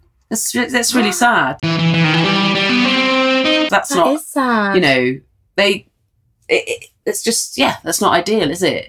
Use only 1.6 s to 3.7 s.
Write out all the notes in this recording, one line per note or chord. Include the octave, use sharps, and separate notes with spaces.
E3
E3
E3
D#3
E3
G3
G3
B3
C4
D#4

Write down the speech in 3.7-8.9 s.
That's That not, sad. you know, they. It, it, it's just yeah, that's not ideal, is it?